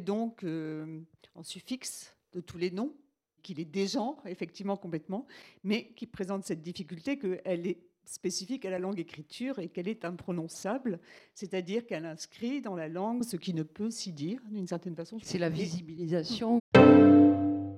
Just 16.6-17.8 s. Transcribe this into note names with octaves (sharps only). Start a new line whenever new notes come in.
G2 C3 G3 C4 A4 C5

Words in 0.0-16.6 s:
donc euh, en suffixe de tous les noms, qu'il est des genres, effectivement, complètement, mais qui présente cette difficulté qu'elle est spécifique à la langue écriture et qu'elle est imprononçable, c'est-à-dire qu'elle inscrit dans la langue ce qui ne peut s'y dire d'une certaine façon. C'est la visibilisation,